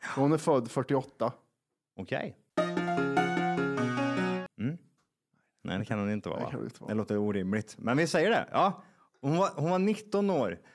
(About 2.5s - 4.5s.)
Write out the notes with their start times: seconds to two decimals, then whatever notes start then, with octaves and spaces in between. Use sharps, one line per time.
2.57 F3 D#5
2.77 F3
2.87 F5
2.97 C#3
3.17 F3 F#5
3.37 F3
3.57 C#3
3.77 B2
3.97 C#4
4.17 F#3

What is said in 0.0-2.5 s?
Hon är född 48. Okej.